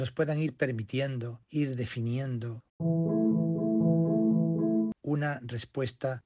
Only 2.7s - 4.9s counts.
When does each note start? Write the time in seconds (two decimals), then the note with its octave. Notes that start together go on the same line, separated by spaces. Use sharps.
2.80 E3
3.05 A3 E4
3.31 E3
3.55 A3 E4
3.80 E3
4.05 A3 E4
4.31 E3
4.55 A3 E4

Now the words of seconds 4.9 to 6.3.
una respuesta